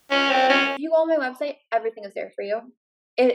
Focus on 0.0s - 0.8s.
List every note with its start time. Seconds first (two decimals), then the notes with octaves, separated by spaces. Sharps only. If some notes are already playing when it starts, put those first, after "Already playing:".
0.11 C#4
0.30 C4
0.49 C#4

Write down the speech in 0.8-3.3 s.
you go on my website, everything is there for you. It